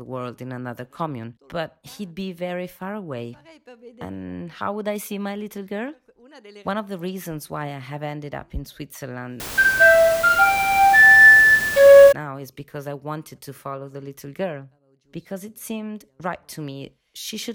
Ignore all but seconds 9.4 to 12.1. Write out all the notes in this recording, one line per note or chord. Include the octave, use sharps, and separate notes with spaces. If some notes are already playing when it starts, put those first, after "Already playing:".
G6
E5
F6
G5
A6
C#5